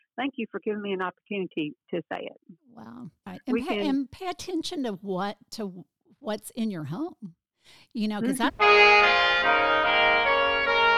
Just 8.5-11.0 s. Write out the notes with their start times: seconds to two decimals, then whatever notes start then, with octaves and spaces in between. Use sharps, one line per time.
8.60 A#2 G#3 A#3 G#4
9.02 A#2 F3 A#3 F4
9.43 C#3 A#3 D#4
9.84 G#2 D#3 G#3 A#3 A#4
10.25 C#3 A#3 C#4 C#5
10.67 C#3 G#3 A#4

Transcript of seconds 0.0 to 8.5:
thank you for giving me an opportunity to say it. Wow! Right. And, pay, can, and pay attention to what to what's in your home. You know, because mm-hmm.